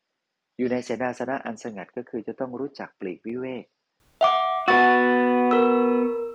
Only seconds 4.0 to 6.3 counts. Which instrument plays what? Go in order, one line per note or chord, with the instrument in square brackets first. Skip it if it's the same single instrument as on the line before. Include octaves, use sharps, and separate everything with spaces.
[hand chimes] E5 F#5 D6
[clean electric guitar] B3 F#4 [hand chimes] E6 A6
[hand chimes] A#4 E6